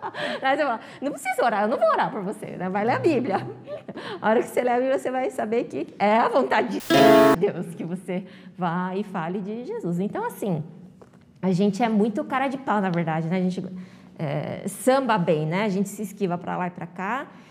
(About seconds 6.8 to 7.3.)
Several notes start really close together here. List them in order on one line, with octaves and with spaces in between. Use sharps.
E4 C#3 A3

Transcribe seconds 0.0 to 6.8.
Fala, não precisa orar, eu não vou orar por você, né? vai ler a Bíblia. A hora que você ler a Bíblia, você vai saber que é a vontade de